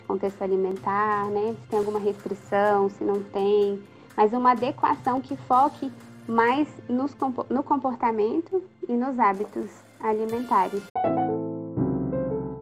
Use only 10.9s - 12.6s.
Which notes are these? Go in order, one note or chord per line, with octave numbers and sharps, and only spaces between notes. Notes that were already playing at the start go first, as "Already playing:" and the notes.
F#5
A2 E3 C4 E5
F#5
A4
C#2 C3 D#3 F#3
C5
A4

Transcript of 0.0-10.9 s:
contexto alimentar, né? Se tem alguma restrição, se não tem. Mas uma adequação que foque mais nos, no comportamento e nos hábitos alimentares